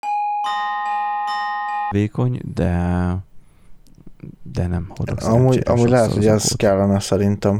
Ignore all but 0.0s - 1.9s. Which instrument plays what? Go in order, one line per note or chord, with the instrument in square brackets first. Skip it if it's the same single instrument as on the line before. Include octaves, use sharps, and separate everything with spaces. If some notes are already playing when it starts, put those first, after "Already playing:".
[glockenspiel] G#5
C6 D#6 A#6
G#5
C6 D#6 A#6
G#5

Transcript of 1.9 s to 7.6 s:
vékony, de de nem hordok Amúgy, amúgy lehet, hogy ez kellene szerintem,